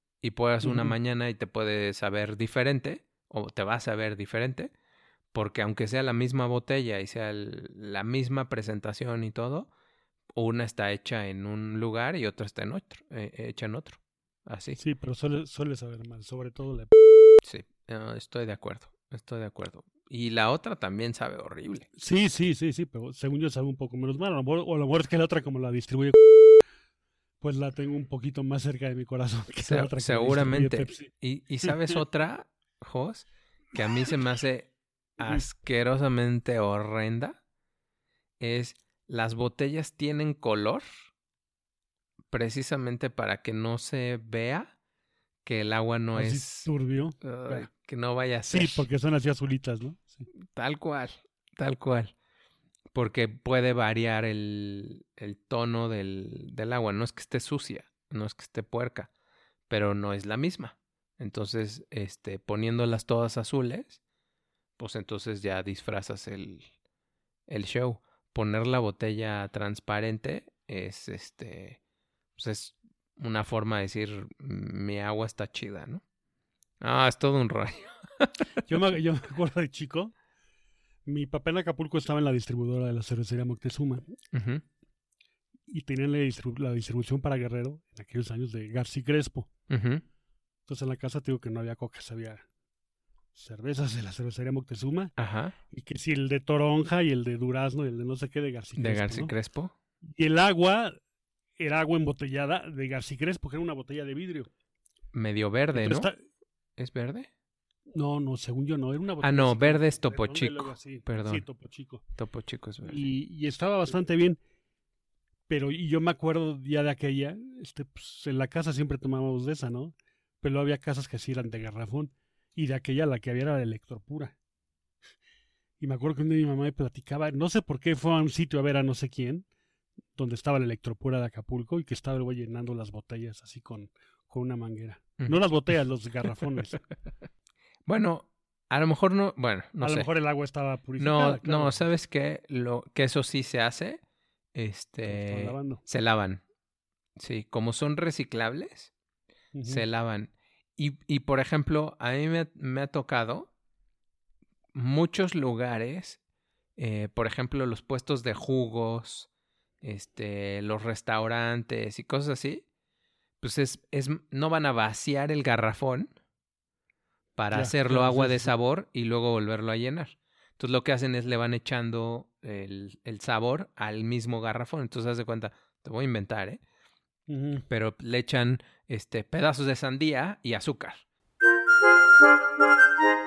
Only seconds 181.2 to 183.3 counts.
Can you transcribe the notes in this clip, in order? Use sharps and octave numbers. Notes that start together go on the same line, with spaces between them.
F4 A#4 G6
F6
F4 G#4 C5
D4 G#4 C5
D4 G#4 C5 F6
F6
G6
D#4 G#4 C5 A#5